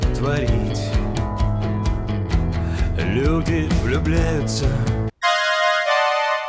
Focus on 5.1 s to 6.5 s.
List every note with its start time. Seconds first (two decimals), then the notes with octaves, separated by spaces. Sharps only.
5.21 D#5 F5 C6 F#6 G#6 A#6
5.85 D5 D#5 F#5 A5 C6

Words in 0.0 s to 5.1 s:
творить. Люди влюбляются,